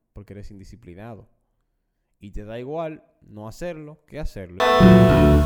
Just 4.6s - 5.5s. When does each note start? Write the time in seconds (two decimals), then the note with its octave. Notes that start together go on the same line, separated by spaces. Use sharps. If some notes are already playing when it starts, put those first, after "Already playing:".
Already playing: A3 B3
4.80 A#2 F#3
5.09 D2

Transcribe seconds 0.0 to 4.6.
Porque eres indisciplinado. Y te da igual no hacerlo que hacerlo.